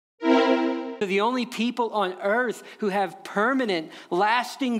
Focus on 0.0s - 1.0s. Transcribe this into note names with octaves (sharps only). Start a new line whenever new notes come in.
C4 E4 A#4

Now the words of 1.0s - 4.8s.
are the only people on earth who have permanent, lasting